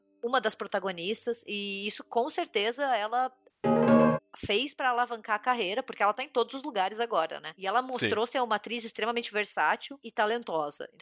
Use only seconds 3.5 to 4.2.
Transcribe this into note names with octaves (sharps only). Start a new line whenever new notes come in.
D#2 G#4
A#4
C5
D#2 C#5
C5